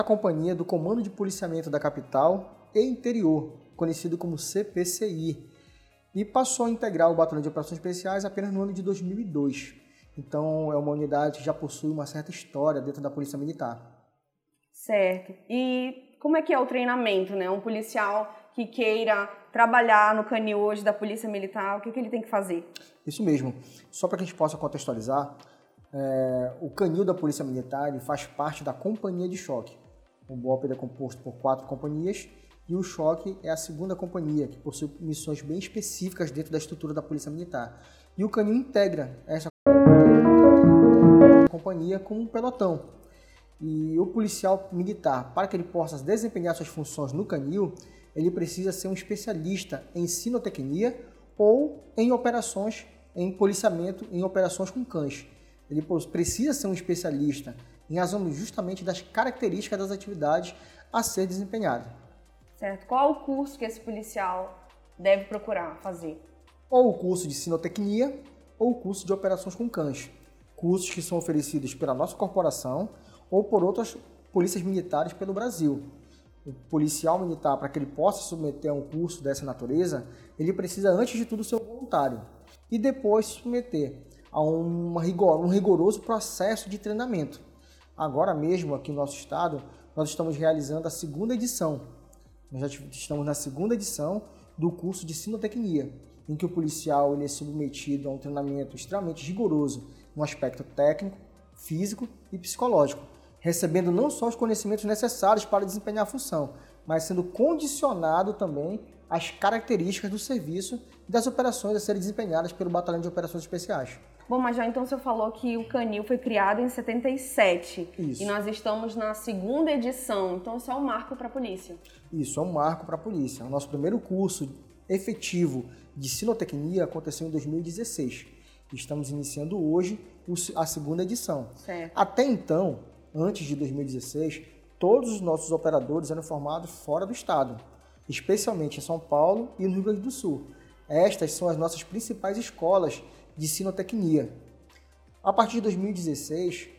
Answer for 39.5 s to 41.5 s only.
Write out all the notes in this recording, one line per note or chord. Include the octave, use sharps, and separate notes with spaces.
C#4
D#3
A#3
E4
C#4
E3
A#3
E3
C#4